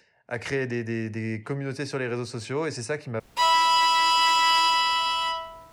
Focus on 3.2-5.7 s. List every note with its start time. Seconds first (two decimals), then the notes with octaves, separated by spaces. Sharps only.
3.38 E5 B5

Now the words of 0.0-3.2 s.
à créer des, des, des, communautés sur les réseaux sociaux et c'est ça qui m'a